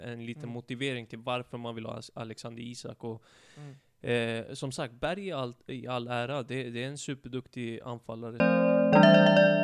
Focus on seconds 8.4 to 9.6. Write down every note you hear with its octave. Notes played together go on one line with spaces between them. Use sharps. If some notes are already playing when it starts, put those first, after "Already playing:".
Already playing: F3 A3 C4 C5 D5
E3 G3 D4 D5
E5
D5
E5
D5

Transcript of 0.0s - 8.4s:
En liten Mm. motivering till varför man vill ha Alexander Isak. Och, Mm. eh, som sagt, Berg i all, i all ära, det, det är en superduktig anfallare